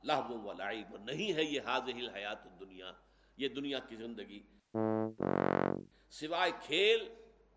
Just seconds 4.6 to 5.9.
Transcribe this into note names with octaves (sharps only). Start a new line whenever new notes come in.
A2
F#1